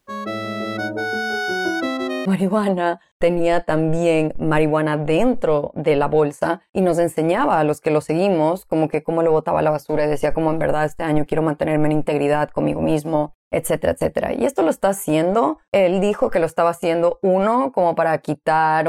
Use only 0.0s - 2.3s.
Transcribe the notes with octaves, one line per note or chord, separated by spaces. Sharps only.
G#3 C#5
A2 E5
G#3
A2
D#4 F#5
A4 F#5
A3
G#4
F#3
E4
C4 E5
F#4 E5
D#5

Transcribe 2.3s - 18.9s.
marihuana. Tenía también marihuana dentro de la bolsa y nos enseñaba a los que lo seguimos como que cómo lo botaba a la basura y decía como en verdad este año quiero mantenerme en integridad conmigo mismo etcétera, etcétera. Y esto lo está haciendo, él dijo que lo estaba haciendo uno como para quitar